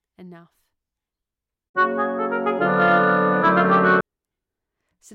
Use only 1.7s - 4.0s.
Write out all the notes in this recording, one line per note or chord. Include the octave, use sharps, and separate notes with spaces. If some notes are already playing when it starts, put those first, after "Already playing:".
C#3 F#3 A#3 F#4
G#4
A4
A#4
G#4
F2 D3 F#3 B3 D4 F4
F4
F#2 D3 F#3 A3 C4 E4
F4
G4
F#4